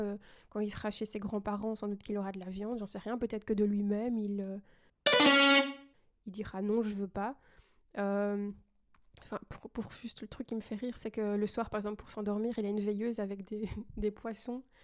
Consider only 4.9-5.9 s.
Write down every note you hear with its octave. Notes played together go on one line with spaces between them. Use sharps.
D5
B4
D4
C#4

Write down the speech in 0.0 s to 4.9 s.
euh, quand il sera chez ses grands-parents, sans doute qu'il aura de la viande, j'en sais rien. Peut-être que de lui-même, il, euh,